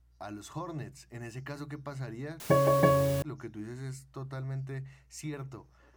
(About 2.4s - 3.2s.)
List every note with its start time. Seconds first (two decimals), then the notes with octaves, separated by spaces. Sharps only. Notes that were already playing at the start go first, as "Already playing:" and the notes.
2.49 C#3 C#5
2.67 C#5
2.83 C#3 C#5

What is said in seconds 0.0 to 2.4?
a los Hornets. En ese caso, ¿qué pasaría?